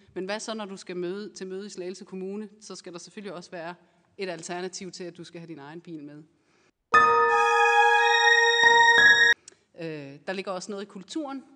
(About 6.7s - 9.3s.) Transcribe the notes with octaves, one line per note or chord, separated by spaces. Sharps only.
A#4 D#6 A6
G#5
A#6
A#5
G#6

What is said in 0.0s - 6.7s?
Men hvad så, når du skal møde til møde i Slagelse Kommune? Så skal der selvfølgelig også være et alternativ til, at du skal have din egen bil med.